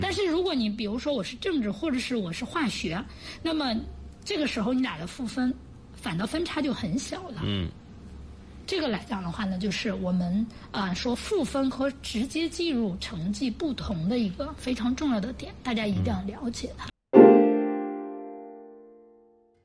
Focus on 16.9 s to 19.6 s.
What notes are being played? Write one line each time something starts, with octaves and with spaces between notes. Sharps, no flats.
A3 A#3 D4 F4 G4 C5